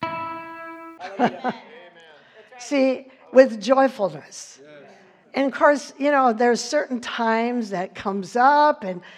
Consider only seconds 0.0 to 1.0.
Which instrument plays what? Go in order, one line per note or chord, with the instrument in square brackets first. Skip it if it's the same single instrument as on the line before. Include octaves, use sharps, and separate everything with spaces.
[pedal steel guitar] E4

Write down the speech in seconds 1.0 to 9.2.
See, with joyfulness. And of course, you know, there's certain times that comes up and